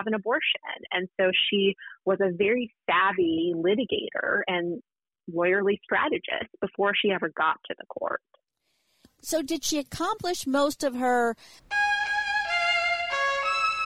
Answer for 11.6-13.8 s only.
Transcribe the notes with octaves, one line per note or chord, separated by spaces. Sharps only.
G#5
G#5
F5
C#5
E6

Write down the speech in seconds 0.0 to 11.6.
an abortion. And so she was a very savvy litigator and lawyerly strategist before she ever got to the court. So, did she accomplish most of her